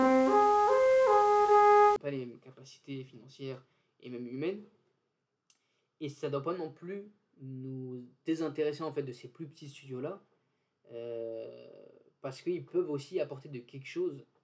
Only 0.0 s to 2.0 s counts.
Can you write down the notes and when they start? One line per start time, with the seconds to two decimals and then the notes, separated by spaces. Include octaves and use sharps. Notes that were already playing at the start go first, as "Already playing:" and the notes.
Already playing: C4
0.29 G#4
0.68 C5
1.07 G#4
1.47 G#4